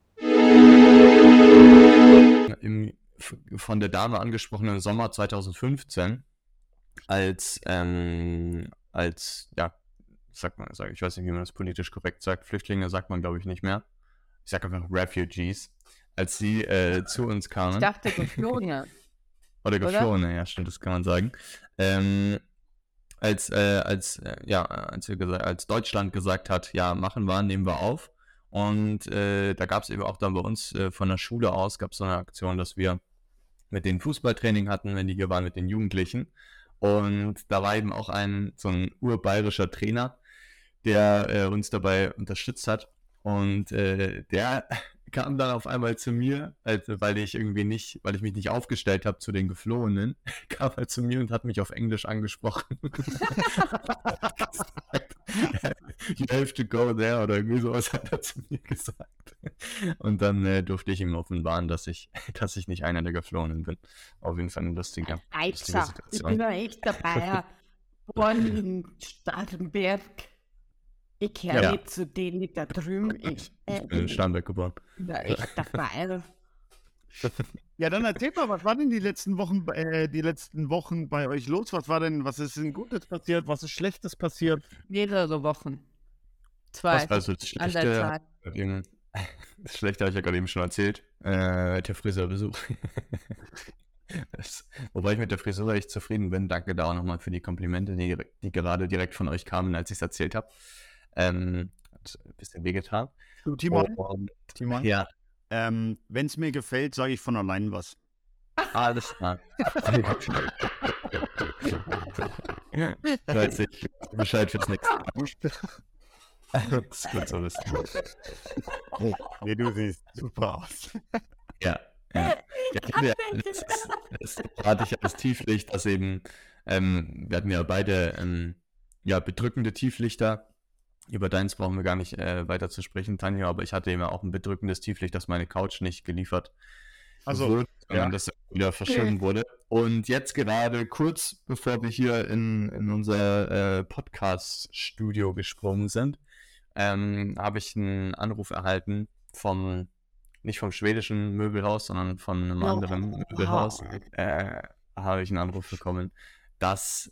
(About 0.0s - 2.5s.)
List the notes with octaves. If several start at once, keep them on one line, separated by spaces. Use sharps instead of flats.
B3 D#4 G#4 A4